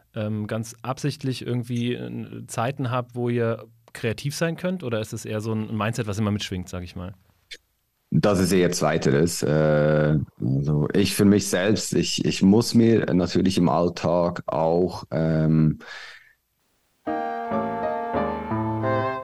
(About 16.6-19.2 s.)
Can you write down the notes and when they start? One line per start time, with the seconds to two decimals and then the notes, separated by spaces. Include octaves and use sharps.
17.07 A#3 D#4 G5
17.51 A1 A4 C#5 D6
17.83 D#5
18.14 D#2 G#3 D5
18.51 A2
18.83 C3 C5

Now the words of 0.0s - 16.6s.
ähm, ganz absichtlich irgendwie äh, Zeiten habt, wo ihr kreativ sein könnt? Oder ist es eher so ein Mindset, was immer mitschwingt, sage ich mal? Das ist eher zweiteres. Äh, also ich für mich selbst, ich, ich muss mir natürlich im Alltag auch ähm,